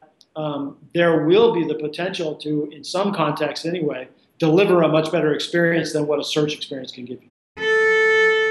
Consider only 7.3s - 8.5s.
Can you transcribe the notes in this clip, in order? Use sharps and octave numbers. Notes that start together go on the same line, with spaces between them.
A4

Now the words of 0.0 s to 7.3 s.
um, there will be the potential to, in some contexts anyway, deliver a much better experience than what a search experience can give you.